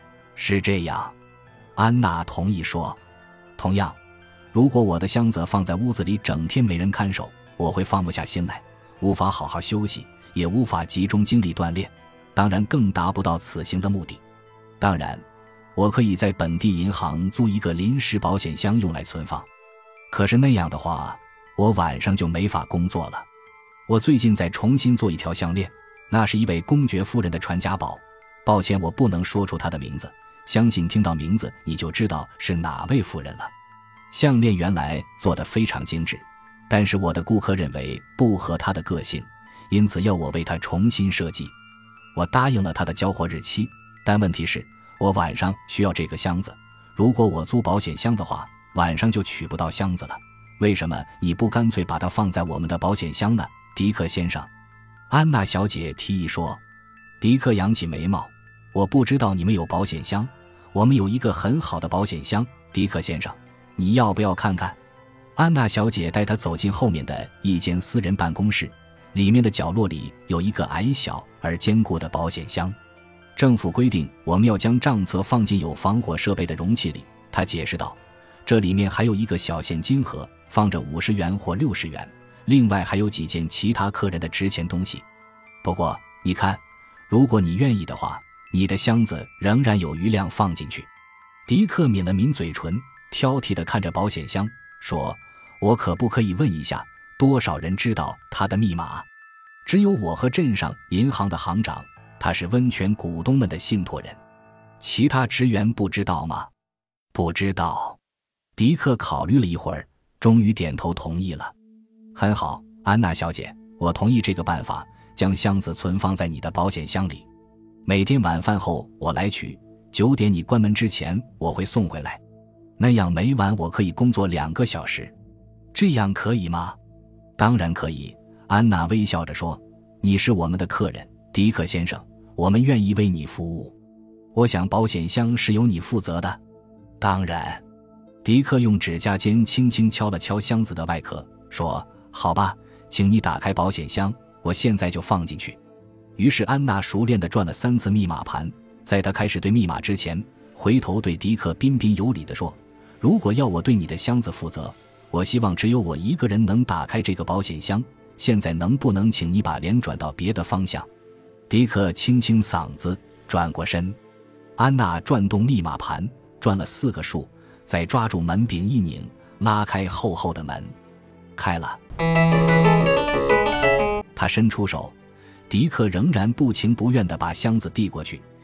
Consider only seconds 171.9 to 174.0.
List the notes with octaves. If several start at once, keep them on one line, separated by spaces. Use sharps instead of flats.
E3
E3 E5
C#2 D5
E3 B4
G#3 A4
C#2
C#5
D4
D5
C#2
G#3 B4
D4
F#5
C#3 E5
G#3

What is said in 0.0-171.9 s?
是这样，安娜同意说：“同样，如果我的箱子放在屋子里，整天没人看守，我会放不下心来，无法好好休息，也无法集中精力锻炼。”当然，更达不到此行的目的。当然，我可以在本地银行租一个临时保险箱用来存放。可是那样的话，我晚上就没法工作了。我最近在重新做一条项链，那是一位公爵夫人的传家宝。抱歉，我不能说出她的名字。相信听到名字你就知道是哪位夫人了。项链原来做的非常精致，但是我的顾客认为不合她的个性，因此要我为她重新设计。我答应了他的交货日期，但问题是，我晚上需要这个箱子。如果我租保险箱的话，晚上就取不到箱子了。为什么你不干脆把它放在我们的保险箱呢，迪克先生？安娜小姐提议说。迪克扬起眉毛：“我不知道你们有保险箱，我们有一个很好的保险箱，迪克先生，你要不要看看？”安娜小姐带他走进后面的一间私人办公室。里面的角落里有一个矮小而坚固的保险箱。政府规定我们要将账册放进有防火设备的容器里。他解释道：“这里面还有一个小现金盒，放着五十元或六十元，另外还有几件其他客人的值钱东西。不过，你看，如果你愿意的话，你的箱子仍然有余量放进去。”迪克抿了抿嘴唇，挑剔地看着保险箱，说：“我可不可以问一下？”多少人知道他的密码？只有我和镇上银行的行长，他是温泉股东们的信托人。其他职员不知道吗？不知道。迪克考虑了一会儿，终于点头同意了。很好，安娜小姐，我同意这个办法，将箱子存放在你的保险箱里。每天晚饭后我来取，九点你关门之前我会送回来。那样每晚我可以工作两个小时，这样可以吗？当然可以，安娜微笑着说：“你是我们的客人，迪克先生，我们愿意为你服务。我想保险箱是由你负责的。”当然，迪克用指甲尖轻轻敲了敲箱子的外壳，说：“好吧，请你打开保险箱，我现在就放进去。”于是安娜熟练地转了三次密码盘，在她开始对密码之前，回头对迪克彬彬有礼地说：“如果要我对你的箱子负责。”我希望只有我一个人能打开这个保险箱。现在能不能请你把脸转到别的方向？迪克清清嗓子，转过身。安娜转动密码盘，转了四个数，再抓住门柄一拧，拉开厚厚的门。开了。